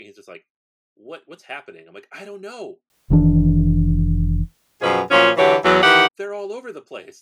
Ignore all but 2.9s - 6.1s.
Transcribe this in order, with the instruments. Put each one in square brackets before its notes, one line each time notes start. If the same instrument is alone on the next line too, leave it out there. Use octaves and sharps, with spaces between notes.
[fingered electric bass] F1 D#3 E3 D4
[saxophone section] F#2 B2 F3 G#4 B4
A#2 F3 F#3 C#4
D3 E3 F#3 G4 C#5
E2 E3 F#3
D#3 E3 G4 F#5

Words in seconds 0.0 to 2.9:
He's just like, "What? What's happening?" I'm like, "I don't know.